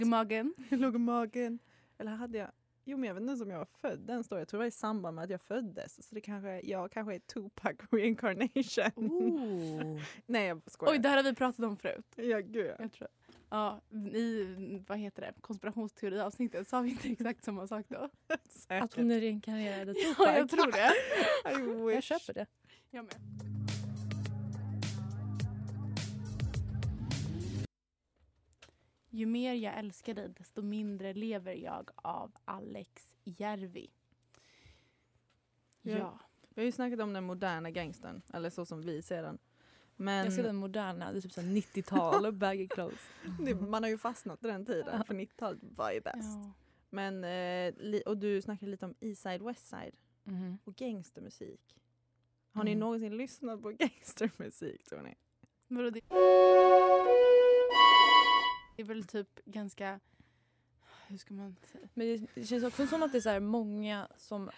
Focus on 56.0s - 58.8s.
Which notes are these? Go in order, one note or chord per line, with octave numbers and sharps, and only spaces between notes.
F#4 C#5
B4
B5 C#6